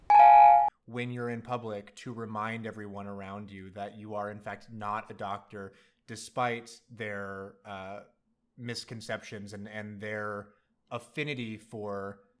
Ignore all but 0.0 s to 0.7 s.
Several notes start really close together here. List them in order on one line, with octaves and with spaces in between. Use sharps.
G#5 A5 F5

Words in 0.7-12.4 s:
when you're in public to remind everyone around you that you are in fact not a doctor despite their uh, misconceptions and and their affinity for